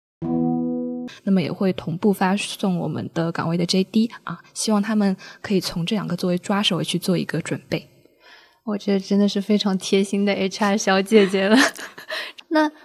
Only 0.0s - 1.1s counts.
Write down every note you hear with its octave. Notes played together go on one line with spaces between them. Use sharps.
E3 B3